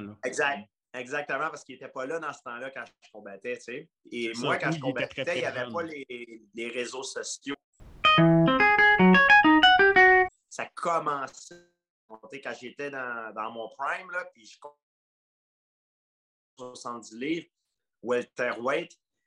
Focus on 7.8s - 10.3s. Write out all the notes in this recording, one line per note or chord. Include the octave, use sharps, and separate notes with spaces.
D#5
E3
C4
G#4
G#4
F#3
C#5
G#5
D#4
F#5
G4
F#4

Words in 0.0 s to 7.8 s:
Là. Exact. Exactement, parce qu'il n'était pas là dans ce temps-là quand je combattais, tu sais. Et moi, quand je combattais, il n'y avait pas les, les, réseaux sociaux